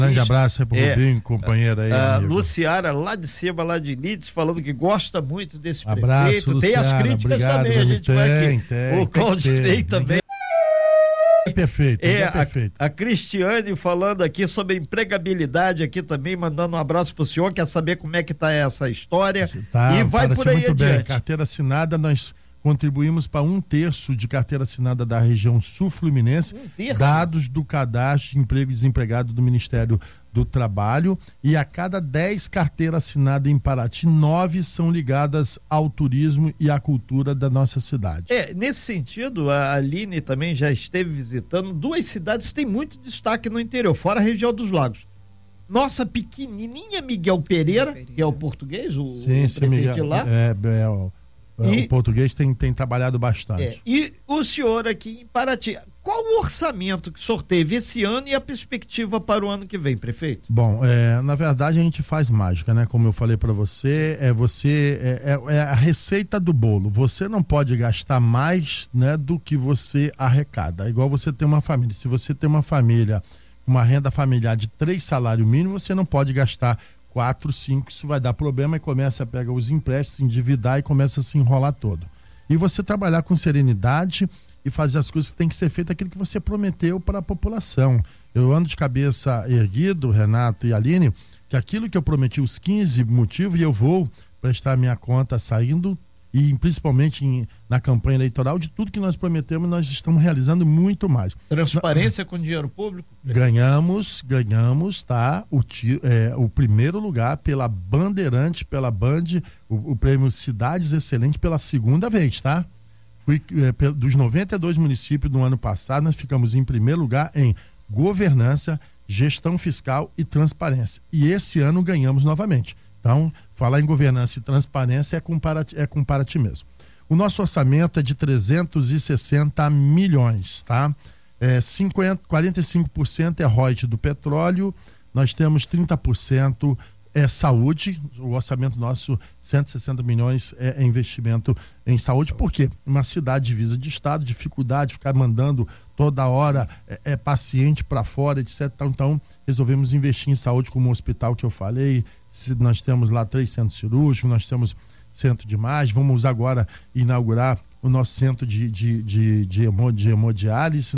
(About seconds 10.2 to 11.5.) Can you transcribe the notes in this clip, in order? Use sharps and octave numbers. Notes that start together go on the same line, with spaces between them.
G5
F#5
E5
D#5
D#5
E5